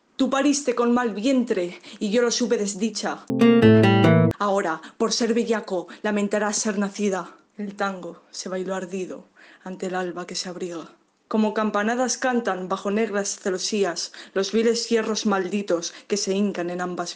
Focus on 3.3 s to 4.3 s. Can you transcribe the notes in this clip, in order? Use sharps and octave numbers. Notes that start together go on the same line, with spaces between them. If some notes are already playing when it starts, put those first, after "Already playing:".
Already playing: C3 A3 C4
A#3
A2 A3
G3
E3 A#3